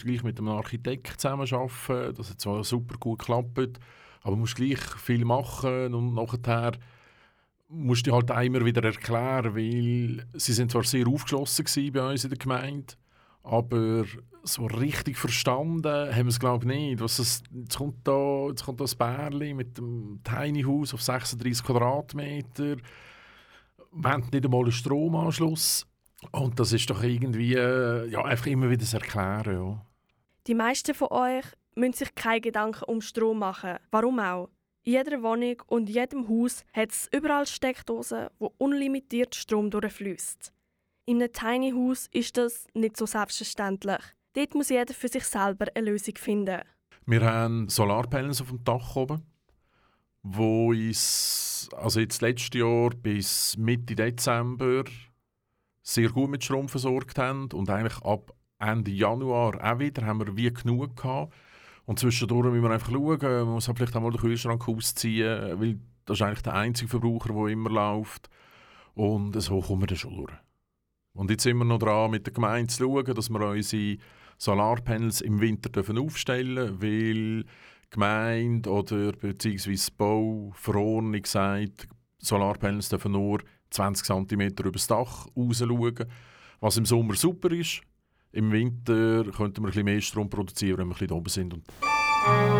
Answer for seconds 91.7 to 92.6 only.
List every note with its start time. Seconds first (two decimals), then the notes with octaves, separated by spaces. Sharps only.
91.82 A5 D6
92.24 B2 F#3 G#3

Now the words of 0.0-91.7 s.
gleich mit einem Architekt zusammenarbeiten, das hat zwar super gut geklappt, aber musst gleich viel machen und nachher musst du halt immer wieder erklären, weil sie sind zwar sehr aufgeschlossen bei uns in der Gemeinde, aber so richtig verstanden haben wir es glaube ich nicht. Was es, jetzt, kommt da, jetzt kommt das Bärli mit dem Tiny House auf 36 Quadratmeter, haben nicht einmal einen Stromanschluss und das ist doch irgendwie ja, einfach immer wieder das Erklären. Ja. Die meisten von euch müssen sich keine Gedanken um Strom machen. Warum auch? In jeder Wohnung und jedem Haus hat es überall Steckdosen, wo unlimitiert Strom durchfließt. In einem Tiny House ist das nicht so selbstverständlich. Dort muss jeder für sich selber eine Lösung finden. Wir haben Solarpanels auf dem Dach oben, wo uns also jetzt letztes Jahr bis Mitte Dezember sehr gut mit Strom versorgt haben und eigentlich ab Ende Januar auch wieder haben wir wie genug gehabt. Und zwischendurch müssen wir einfach schauen, man muss halt vielleicht auch mal den Kühlschrank ausziehen, weil das ist eigentlich der einzige Verbraucher, der immer läuft. Und so kommen wir dann schon durch. Und jetzt sind wir noch dran, mit der Gemeinde zu schauen, dass wir unsere Solarpanels im Winter dürfen aufstellen dürfen, weil die Gemeinde oder beziehungsweise Bauverordnung sagt, Solarpanels dürfen nur 20 cm über das Dach raus schauen, was im Sommer super ist. Im Winter könnten wir ein bisschen mehr Strom produzieren, wenn wir ein bisschen oben sind und